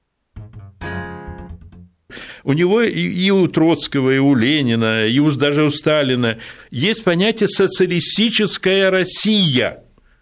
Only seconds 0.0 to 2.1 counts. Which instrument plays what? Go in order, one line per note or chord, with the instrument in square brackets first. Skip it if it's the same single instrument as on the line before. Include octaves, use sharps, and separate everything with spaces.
[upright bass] G#2
G#2
G2
[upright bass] F2 [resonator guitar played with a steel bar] C#3 F3 G#3
[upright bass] F#2
F2
E2
F2
E2
E2
F2